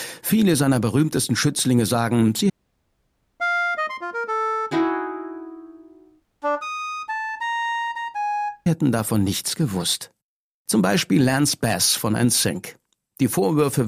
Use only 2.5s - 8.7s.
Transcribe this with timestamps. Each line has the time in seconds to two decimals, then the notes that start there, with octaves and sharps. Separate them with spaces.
3.41 F5
3.78 D#5
3.90 C6
4.01 F4
4.14 A#4
4.28 A4
4.71 D#4 E4 F#4 G#4
6.43 D4
6.62 D#6
7.09 A5
7.41 A#5
7.96 A#5
8.15 G#5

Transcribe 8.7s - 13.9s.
hätten davon nichts gewusst. Zum Beispiel Lance Bass von NSYNC. Die Vorwürfe